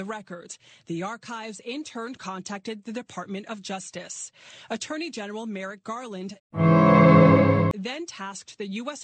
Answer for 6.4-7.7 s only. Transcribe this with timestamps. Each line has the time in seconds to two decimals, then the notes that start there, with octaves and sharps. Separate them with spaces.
6.56 G#2 C#3 E3 C#4 C5 C#5